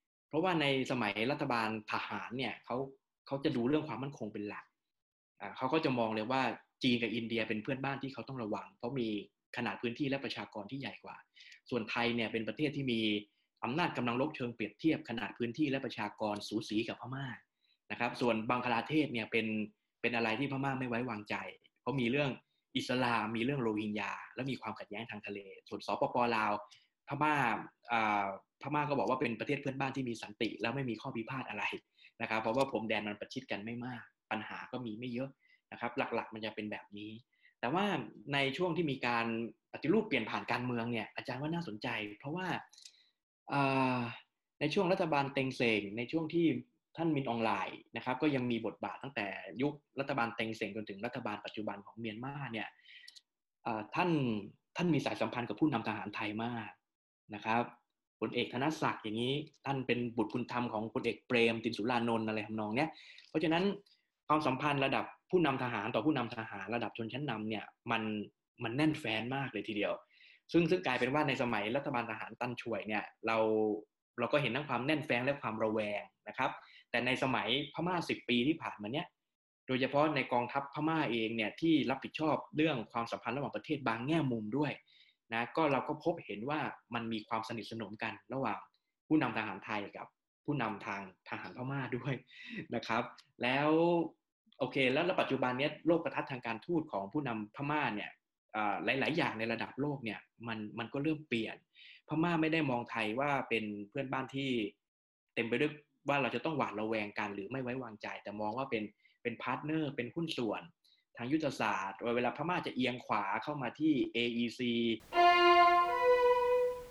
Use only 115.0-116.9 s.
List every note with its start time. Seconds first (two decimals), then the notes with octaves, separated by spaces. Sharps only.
115.15 F4
115.86 B4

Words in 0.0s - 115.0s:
เพราะว่าในสมัยรัฐบาลทหารเนี่ยเขาเขาจะดูเรื่องความมั่นคงเป็นหลักเขาก็จะมองเลยว่าจีนกับอินเดียเป็นเพื่อนบ้านที่เขาต้องระวัง เพราะมีขนาดพื้นที่และประชากรที่ใหญ่กว่าส่วนไทยเนี่ยเป็นประเทศที่มีอำนาจกำลังลบเชิงเปรียบเทียบขนาดพื้นที่และประชากรสูสีกับพม่านะครับ ส่วนบังคลาเทศเนี่ยเป็นเป็นอะไรที่พม่าไม่ไว้วางใจเพราะมีเรื่องอิสลามมีเรื่องโรฮิงญาและมีความขัดแย้งทางทะเล ส่วนสปปลาวพม่าพม่าก็บอกว่าเป็นประเทศเพื่อนบ้านที่มีสันติ แล้วไม่มีข้อพิพาทอะไรนะครับ เพราะว่าผมแดนมันประชิดกันไม่มาก ปัญหาก็มีไม่เยอะนะครับ หลักๆ มันจะเป็นแบบนี้แต่ว่าในช่วงที่มีการปฏิรูปเปลี่ยนผ่านการเมืองเนี่ยอาจารย์ว่าน่าสนใจเพราะว่าในช่วงรัฐบาลเต็งเซงในช่วงที่ท่านมินออนไลน์นะครับก็ยังมีบทบาทตั้งแต่ยุครัฐบาลเต็งเซงจนถึงรัฐบาลปัจจุบันของเมียนมาเนี่ยท่านท่านมีสายสัมพันธ์กับผู้นำทหารไทยมากนะครับพลเอกธนศักดิ์อย่างนี้ท่านเป็นบุตรคุณธรรมของพลเอกเปรมตินสุรานนท์อะไรทำนองเนี้ยเพราะฉะนั้นความสัมพันธ์ระดับผู้นำทหารต่อผู้นำทหารระดับชนชั้นนำเนี่ยมันมันแน่นแฟ้นมากเลยทีเดียวซึ่งซึ่งกลายเป็นว่าในสมัยรัฐบาลทหารตันช่วยเนี่ยเราเราก็เห็นทั้งความแน่นแฟ้งและความระแวงนะครับแต่ในสมัยพม่าสิบปีที่ผ่านมาเนี่ยโดยเฉพาะในกองทัพพม่าเองเนี่ยที่รับผิดชอบเรื่องความสัมพันธ์ระหว่างประเทศบางแง่มุมด้วยนะก็เราก็พบเห็นว่ามันมีความสนิทสนมกันระหว่างผู้นำทหารไทยกับผู้นำทางทหารพม่าด้วยนะครับแล้วโอเค แล้วปัจจุบันนี้โลกกระทัดทางการทูตของผู้นำพม่าเนี่ยหลาย ๆ อย่างในระดับโลกเนี่ยมันมันก็เริ่มเปลี่ยนพม่าไม่ได้มองไทยว่าเป็นเพื่อนบ้านที่เต็มไปด้วยว่าเราจะต้องหวาดระแวงกันหรือไม่ไว้วางใจ แต่มองว่าเป็น เป็น partner เป็นหุ้นส่วน ทางยุทธศาสตร์เวลาพม่าจะเอียงขวาเข้ามาที่ AEC